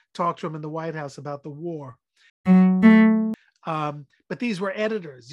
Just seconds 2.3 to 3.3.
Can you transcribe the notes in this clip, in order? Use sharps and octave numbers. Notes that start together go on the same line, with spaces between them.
F#3
A3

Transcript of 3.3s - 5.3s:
Um, but these were editors.